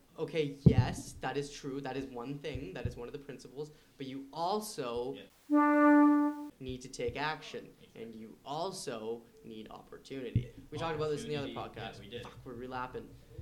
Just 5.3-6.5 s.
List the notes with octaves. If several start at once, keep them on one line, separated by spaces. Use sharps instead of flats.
D4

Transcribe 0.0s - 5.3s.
okay yes that is true that is one thing that is one of the principles but you also Yeah.